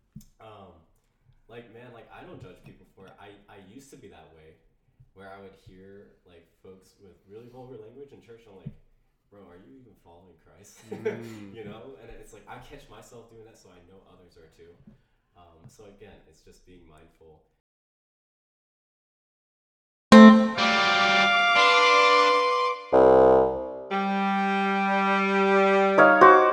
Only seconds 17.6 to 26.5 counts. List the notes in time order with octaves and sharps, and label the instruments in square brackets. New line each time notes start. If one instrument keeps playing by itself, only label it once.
[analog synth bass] A3 [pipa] C4
[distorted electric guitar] F#3 G3 [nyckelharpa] F5 [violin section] D6
[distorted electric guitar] D4 [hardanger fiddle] B4 C6
[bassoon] C2
[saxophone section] G3
[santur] D#4 C#5 F5
F#4 C5 D6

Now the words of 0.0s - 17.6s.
um, like man, like I don't judge people for it. I I used to be that way, where I would hear like folks with really vulgar language in church. And I'm like, bro, are you even following Christ? Mm. you know, and it's like I catch myself doing that, so I know others are too. Um, so again, it's just being mindful.